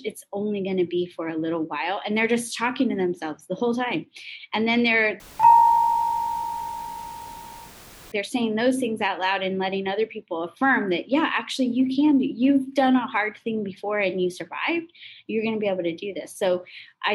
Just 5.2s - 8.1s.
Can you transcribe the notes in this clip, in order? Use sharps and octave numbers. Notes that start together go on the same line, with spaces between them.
A5 A#5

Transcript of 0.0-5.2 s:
It's only going to be for a little while. And they're just talking to themselves the whole time. And then they're